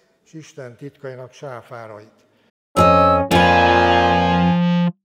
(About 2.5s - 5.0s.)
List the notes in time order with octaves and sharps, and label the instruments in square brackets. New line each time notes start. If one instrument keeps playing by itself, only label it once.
[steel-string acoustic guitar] F2 G#4 D#5 [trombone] C#4 [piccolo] E6
[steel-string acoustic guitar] F2 B4 [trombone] A#2 [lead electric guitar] F3 F4 [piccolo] G#5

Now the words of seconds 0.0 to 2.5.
és Isten titkainak sáfárait.